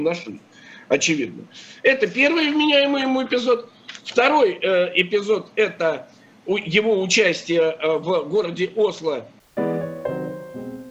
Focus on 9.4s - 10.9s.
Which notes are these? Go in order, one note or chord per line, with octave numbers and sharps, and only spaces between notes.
E3 G#3 B3 D5
C#5
C3 D#3 F#3 C5
B2 G#3 C4